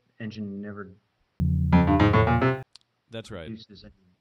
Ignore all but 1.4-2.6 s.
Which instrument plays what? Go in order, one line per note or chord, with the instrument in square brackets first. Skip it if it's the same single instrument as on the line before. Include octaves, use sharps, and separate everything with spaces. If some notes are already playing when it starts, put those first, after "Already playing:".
Already playing: [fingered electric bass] E2 C#3 F3
[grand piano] F2
G2
G#2
A2
A#2
C3